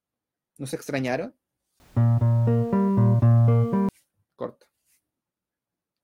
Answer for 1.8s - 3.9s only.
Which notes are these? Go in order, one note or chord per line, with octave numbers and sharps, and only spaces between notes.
A#2
A#2
A#3
G3
A#2
A#2
A#3
G3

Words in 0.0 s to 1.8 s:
¿Nos extrañaron?